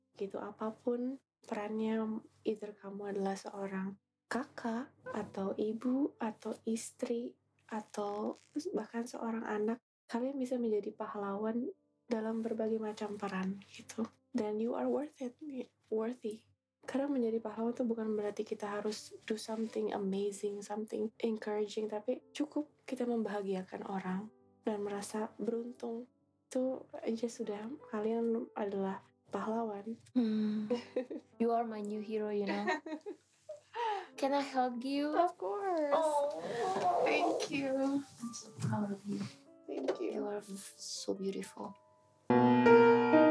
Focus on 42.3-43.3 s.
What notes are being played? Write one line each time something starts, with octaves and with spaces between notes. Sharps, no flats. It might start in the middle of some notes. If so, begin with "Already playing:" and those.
Already playing: B2 A#3
A#4
D#4